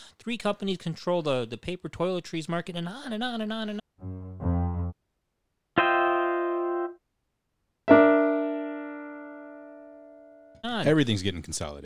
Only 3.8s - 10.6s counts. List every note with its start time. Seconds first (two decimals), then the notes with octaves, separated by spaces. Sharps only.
3.99 F#2
4.41 F2
5.78 F4 C5 D#5 E5 G5
7.88 D4 A#4 E5